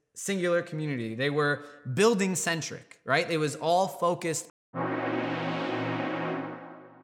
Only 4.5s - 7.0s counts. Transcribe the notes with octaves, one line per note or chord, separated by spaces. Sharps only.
A#2 E3 C4 C#4 D#4 F#4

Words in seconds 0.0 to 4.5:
singular community. They were building centric, right? It was all focused